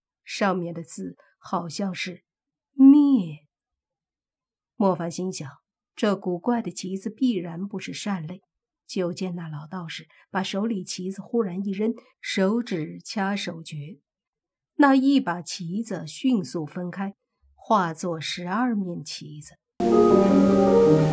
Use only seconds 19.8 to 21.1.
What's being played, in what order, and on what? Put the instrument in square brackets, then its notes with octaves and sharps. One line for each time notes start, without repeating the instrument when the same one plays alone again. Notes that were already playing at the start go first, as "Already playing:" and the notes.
Already playing: [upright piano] G3 A#3 F4
G#4
G3
C#4
G4
A#4
D#3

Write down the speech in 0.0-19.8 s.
上面的字好像是“灭”。莫凡心想，这古怪的旗子必然不是善类。就见那老道士把手里旗子忽然一扔，手指掐手诀，那一把旗子迅速分开，化作十二面旗子，